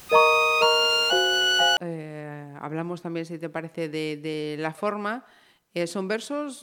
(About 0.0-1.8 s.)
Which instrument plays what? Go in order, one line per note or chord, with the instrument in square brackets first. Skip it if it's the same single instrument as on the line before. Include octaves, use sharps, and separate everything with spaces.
[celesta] A#4 D#5 A#5 C#6 [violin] D#6
[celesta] A#4 D#5 A#5 C#6 [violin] F6
[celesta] F#4 C5 F5 G#5 [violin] F#6
[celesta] C5 F5 G#5